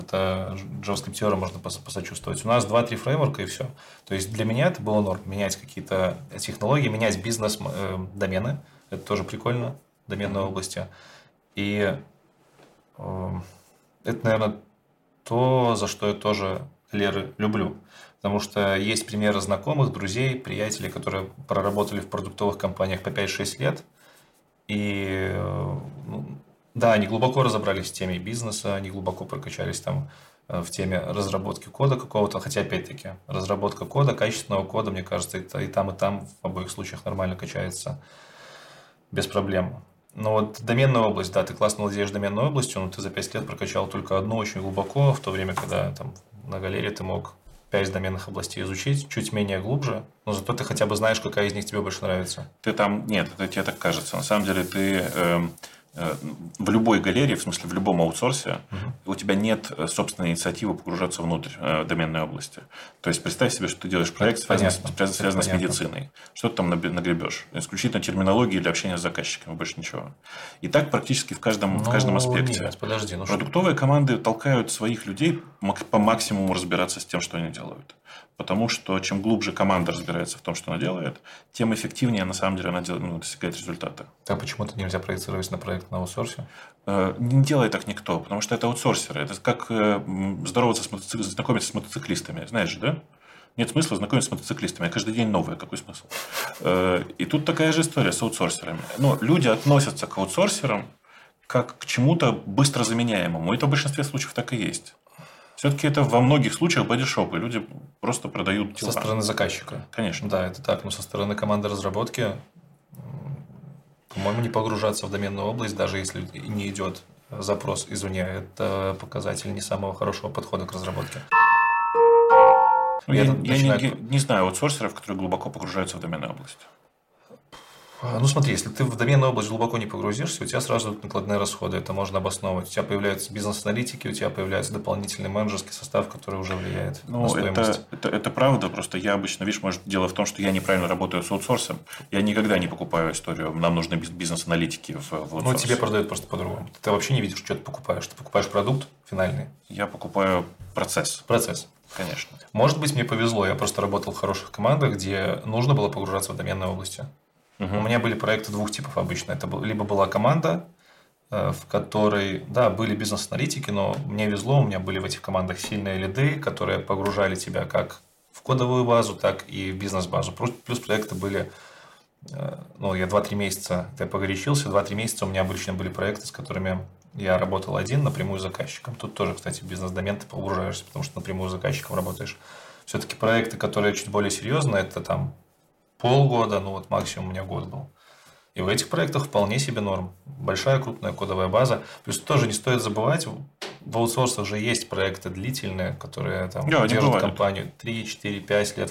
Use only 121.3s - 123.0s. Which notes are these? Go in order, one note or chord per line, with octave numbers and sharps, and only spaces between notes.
A#5 C6 C#6 E6 A6 E7
A#4 A#5
C5 G5 A5 A#5 C#6 F6
A5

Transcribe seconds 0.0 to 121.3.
Это JavaScript можно посочувствовать. У нас 2-3 фреймворка и все. То есть для меня это было норм. Менять какие-то технологии, менять бизнес-домены. Э, это тоже прикольно. Доменной области. И э, это, наверное, то, за что я тоже Леры люблю. Потому что есть примеры знакомых, друзей, приятелей, которые проработали в продуктовых компаниях по 5-6 лет. И э, ну, да, они глубоко разобрались в теме бизнеса, они глубоко прокачались там э, в теме разработки кода какого-то, хотя опять-таки разработка кода, качественного кода, мне кажется, и там, и там в обоих случаях нормально качается без проблем. Но вот доменная область, да, ты классно владеешь доменной областью, но ты за 5 лет прокачал только одну очень глубоко, в то время, когда там на галерее ты мог 5 доменных областей изучить, чуть менее глубже, но зато ты хотя бы знаешь, какая из них тебе больше нравится. Ты там, нет, это тебе так кажется. На самом деле ты э, в любой галерее, в смысле в любом аутсорсе, угу. у тебя нет э, собственной инициативы погружаться внутрь э, доменной области. То есть представь себе, что ты делаешь проект, связанный, с, связанный с медициной. Что ты там нагребешь? Исключительно терминологии для общения с заказчиками, больше ничего. И так практически в каждом, ну, в каждом ну, аспекте. Нет, подожди, ну Продуктовые что? команды толкают своих людей по максимуму разбираться с тем, что они делают. Потому что чем глубже команда разбирается в том, что она делает, тем эффективнее на самом деле она делает, ну, достигает результата. Так почему-то нельзя проецировать на проект на аутсорсе? Э, не делает так никто, потому что это аутсорсеры. Это как э, здороваться с мотоцик... знакомиться с мотоциклистами. Знаешь же, да? Нет смысла знакомиться с мотоциклистами. Каждый день новые. Какой смысл? Э, и тут такая же история с аутсорсерами. Но люди относятся к аутсорсерам как к чему-то быстро заменяемому. Это в большинстве случаев так и есть. Все-таки это во многих случаях бодишопы. Люди просто продают тела. Со стороны заказчика. Конечно. Да, это так. Но со стороны команды разработки, по-моему, не погружаться в доменную область, даже если не идет запрос извне, это показатель не самого хорошего подхода к разработке.